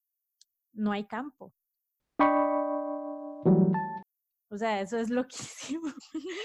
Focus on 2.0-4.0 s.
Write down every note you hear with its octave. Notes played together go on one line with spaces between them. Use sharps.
D4 D5 D#5 G5 B5 C#6
E3 F#3 G3 A3
A5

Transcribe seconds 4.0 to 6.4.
O sea, eso es loquísimo.